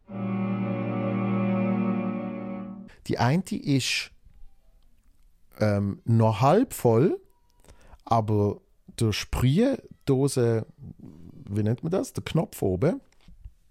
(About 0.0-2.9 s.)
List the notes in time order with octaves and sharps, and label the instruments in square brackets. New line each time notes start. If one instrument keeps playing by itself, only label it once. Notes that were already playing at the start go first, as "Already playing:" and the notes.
[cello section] A#2 F#3 G3 D4